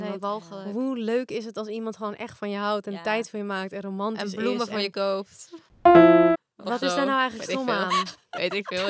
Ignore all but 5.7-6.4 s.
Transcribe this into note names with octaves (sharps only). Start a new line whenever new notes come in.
F4
F3 E4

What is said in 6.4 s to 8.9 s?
Of Wat is daar nou eigenlijk stom aan? Weet ik veel.